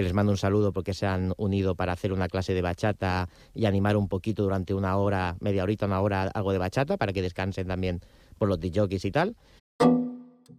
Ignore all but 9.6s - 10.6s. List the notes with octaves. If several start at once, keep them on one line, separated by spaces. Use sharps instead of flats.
A#3 B3 C#4 D4 F#4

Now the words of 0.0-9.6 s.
les mando un saludo porque se han unido para hacer una clase de bachata y animar un poquito durante una hora, media horita, una hora, algo de bachata, para que descansen también por los DJs y tal.